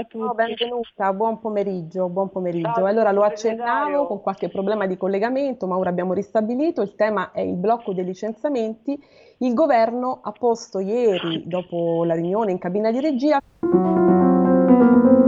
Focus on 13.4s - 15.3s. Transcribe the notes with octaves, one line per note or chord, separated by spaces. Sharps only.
F4
F#3 F#4
E4
F4
F#3 F#4
C4 C5
C4 C5
B3 B4
A#3 A#4
B3 B4
C4 C5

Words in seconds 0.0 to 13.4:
a tutti. Oh, benvenuta, buon pomeriggio, buon pomeriggio. Ciao, allora lo accennavo con qualche problema di collegamento, ma ora abbiamo ristabilito. Il tema è il blocco dei licenziamenti. Il governo ha posto ieri, dopo la riunione in cabina di regia,